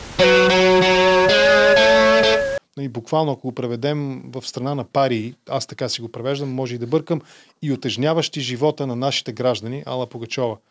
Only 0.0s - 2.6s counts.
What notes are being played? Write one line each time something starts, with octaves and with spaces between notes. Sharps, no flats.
F#3 B4 C#5
F#3 C#5
F#3
G#3
A3
A3